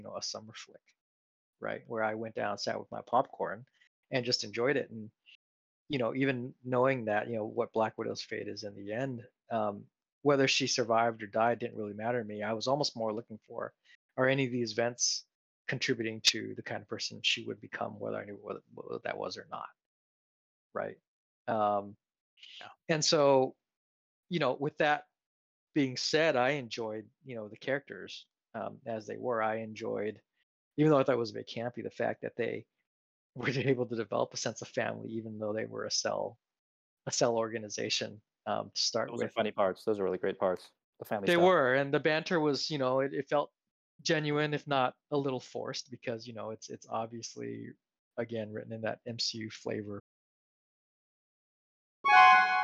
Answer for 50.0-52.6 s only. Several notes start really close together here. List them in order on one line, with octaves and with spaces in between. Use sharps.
C#6 G#5 F#5 C6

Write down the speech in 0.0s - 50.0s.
know, a summer flick, right? Where I went down, sat with my popcorn, and just enjoyed it. And you know, even knowing that, you know, what Black Widow's fate is in the end, um, whether she survived or died didn't really matter to me. I was almost more looking for are any of these events contributing to the kind of person she would become, whether I knew what, what that was or not. Right. Um, Yeah. And so, you know, with that being said, I enjoyed, you know, the characters um, as they were. I enjoyed, even though I thought it was a bit campy, the fact that they were able to develop a sense of family, even though they were a cell, a cell organization um, to start Those are with. funny parts. Those are really great parts. The family They stuff. were, and the banter was, you know, it, it felt genuine, if not a little forced, because you know it's it's obviously again written in that MCU flavor